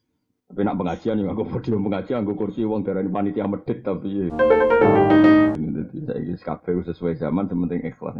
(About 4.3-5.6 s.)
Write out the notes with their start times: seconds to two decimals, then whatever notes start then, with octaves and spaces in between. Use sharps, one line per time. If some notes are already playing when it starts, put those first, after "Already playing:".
Already playing: D#2 D#3 A#3
4.39 C5
4.50 A4
4.60 C5
4.70 A#4
4.81 A1 G2 D#3 A4
4.95 G4
5.10 D#4
5.24 D#4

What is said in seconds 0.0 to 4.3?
Tapi nak pengajian ya aku podium pengajian aku kursi wong darani panitia medit tapi ya